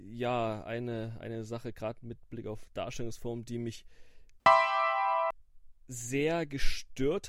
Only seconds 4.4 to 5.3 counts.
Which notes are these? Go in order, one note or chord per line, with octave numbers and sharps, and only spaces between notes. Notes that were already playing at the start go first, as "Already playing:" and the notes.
E5 G5 B5 C6 D6 B6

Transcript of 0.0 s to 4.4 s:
ja, eine, eine Sache, gerade mit Blick auf Darstellungsform, die mich